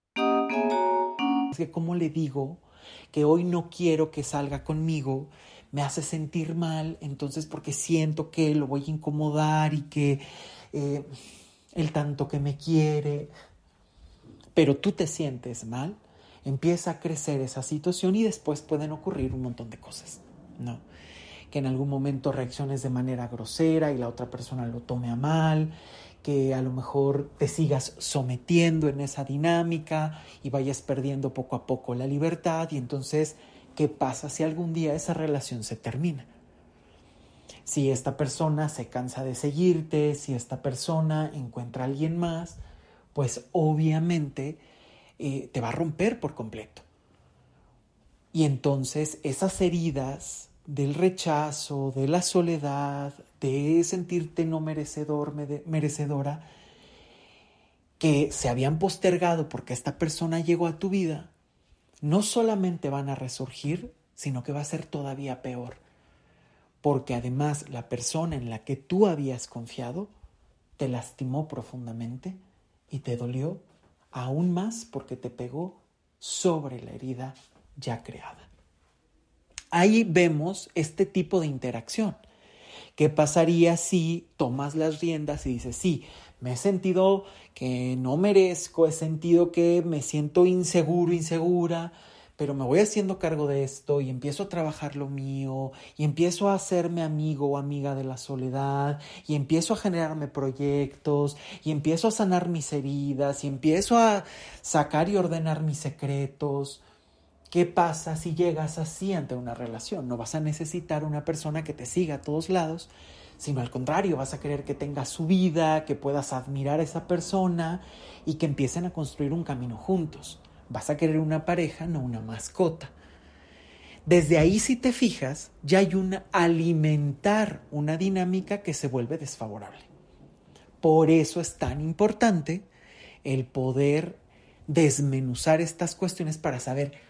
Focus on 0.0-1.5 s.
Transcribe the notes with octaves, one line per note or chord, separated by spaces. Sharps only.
A#3 C#4 G4 D#5 F#5 D#6
A#3 B3 G#4 C#5 E5 G#5
F#4 C#5 G#5 A#5
A#3 C#4 D4 F#5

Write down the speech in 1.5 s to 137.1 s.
es que ¿cómo le digo que hoy no quiero que salga conmigo me hace sentir mal, entonces porque siento que lo voy a incomodar y que eh, el tanto que me quiere, pero tú te sientes mal, empieza a crecer esa situación y después pueden ocurrir un montón de cosas, ¿no? Que en algún momento reacciones de manera grosera y la otra persona lo tome a mal, que a lo mejor te sigas sometiendo en esa dinámica y vayas perdiendo poco a poco la libertad y entonces ¿Qué pasa si algún día esa relación se termina? Si esta persona se cansa de seguirte, si esta persona encuentra a alguien más, pues obviamente eh, te va a romper por completo. Y entonces esas heridas del rechazo, de la soledad, de sentirte no merecedor, merecedora, que se habían postergado porque esta persona llegó a tu vida, no solamente van a resurgir, sino que va a ser todavía peor. Porque además la persona en la que tú habías confiado te lastimó profundamente y te dolió aún más porque te pegó sobre la herida ya creada. Ahí vemos este tipo de interacción. ¿Qué pasaría si tomas las riendas y dices, sí, me he sentido que no merezco, he sentido que me siento inseguro, insegura, pero me voy haciendo cargo de esto y empiezo a trabajar lo mío y empiezo a hacerme amigo o amiga de la soledad y empiezo a generarme proyectos y empiezo a sanar mis heridas y empiezo a sacar y ordenar mis secretos. ¿Qué pasa si llegas así ante una relación? No vas a necesitar una persona que te siga a todos lados, sino al contrario, vas a querer que tenga su vida, que puedas admirar a esa persona y que empiecen a construir un camino juntos. Vas a querer una pareja, no una mascota. Desde ahí, si te fijas, ya hay un alimentar una dinámica que se vuelve desfavorable. Por eso es tan importante el poder desmenuzar estas cuestiones para saber